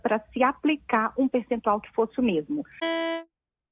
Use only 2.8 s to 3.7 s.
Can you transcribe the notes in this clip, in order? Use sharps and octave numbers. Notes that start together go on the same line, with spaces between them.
E4